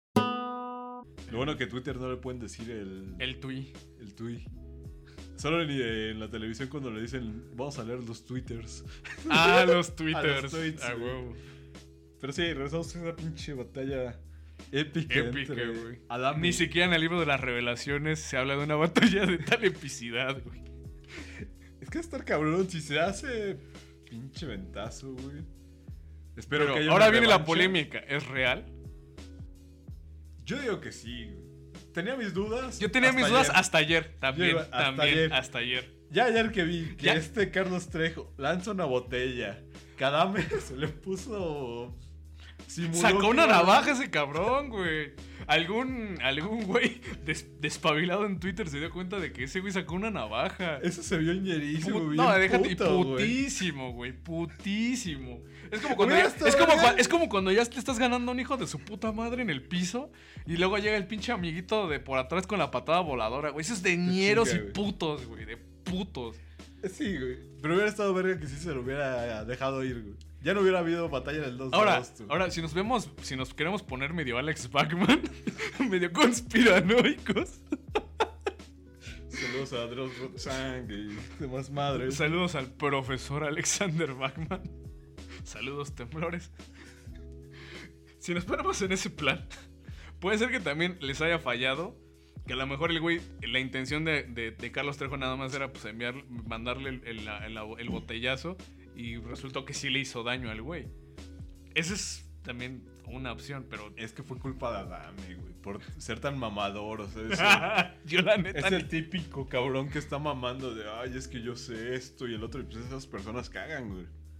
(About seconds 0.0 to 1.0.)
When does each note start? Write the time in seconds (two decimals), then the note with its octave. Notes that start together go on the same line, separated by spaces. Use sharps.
0.16 B3